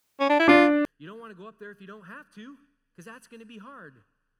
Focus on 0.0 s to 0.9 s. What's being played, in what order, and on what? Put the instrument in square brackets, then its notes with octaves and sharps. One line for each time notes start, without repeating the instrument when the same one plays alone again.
[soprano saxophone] C#4
D4
E4
[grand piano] D4 [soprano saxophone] F4